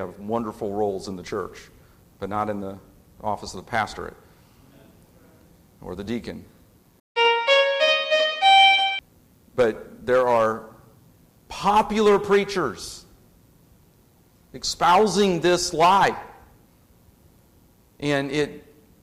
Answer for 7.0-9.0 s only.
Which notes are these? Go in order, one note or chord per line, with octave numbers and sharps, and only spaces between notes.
A#4
C#5
D#5
D#5
G5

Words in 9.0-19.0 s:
But there are popular preachers espousing this lie. And it